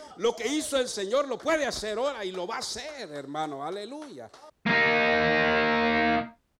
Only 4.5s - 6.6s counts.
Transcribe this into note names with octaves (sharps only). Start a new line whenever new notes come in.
A#3 D#4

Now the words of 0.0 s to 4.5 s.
Lo que hizo el Señor lo puede hacer ahora y lo va a hacer, hermano. Aleluya.